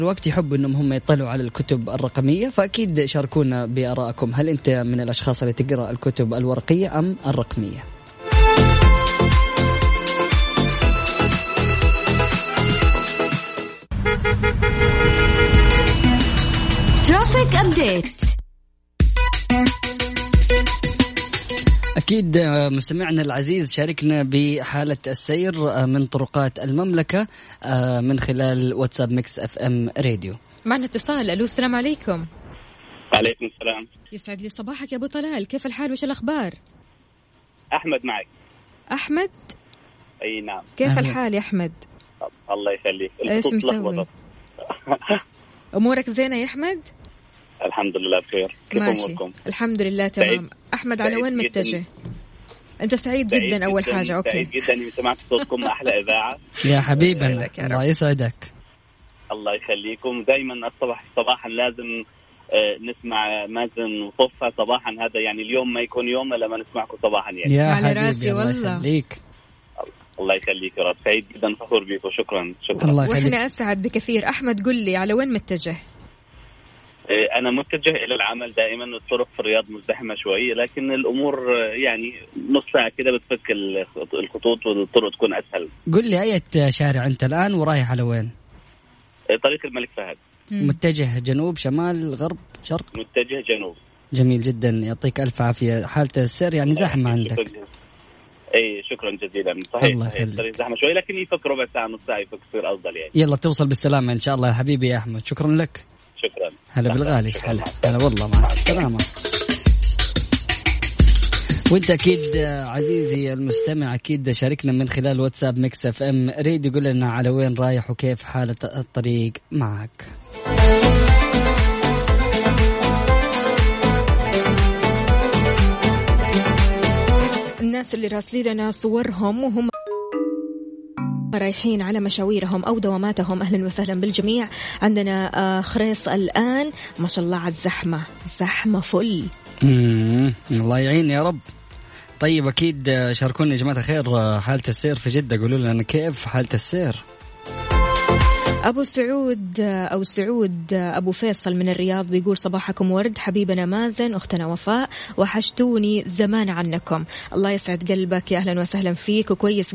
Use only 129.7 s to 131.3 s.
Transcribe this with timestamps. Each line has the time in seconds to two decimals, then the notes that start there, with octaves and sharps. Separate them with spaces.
129.73 D#5 D#6
129.87 G#4 B5
130.12 D4 D#4 B4
130.97 C#3 G3 B3 C#4